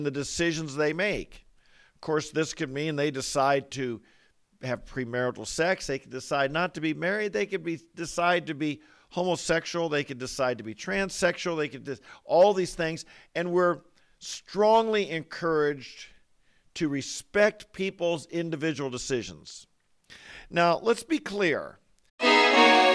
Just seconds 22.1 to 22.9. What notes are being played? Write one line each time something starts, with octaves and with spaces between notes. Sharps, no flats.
B3 D#4 G#4 E5
A#3 D#4 F#4 C#5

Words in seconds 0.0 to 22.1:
the decisions they make. Of course, this could mean they decide to have premarital sex. They could decide not to be married. They could be decide to be homosexual. They could decide to be transsexual. They could just all these things, and we're strongly encouraged to respect people's individual decisions. Now, let's be clear